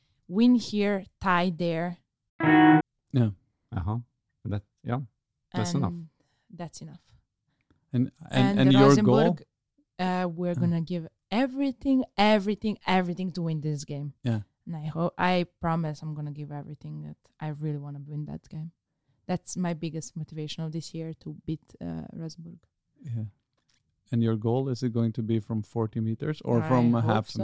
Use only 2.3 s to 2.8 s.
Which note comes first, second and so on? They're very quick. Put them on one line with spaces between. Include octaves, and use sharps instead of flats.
E4 D#3 F#4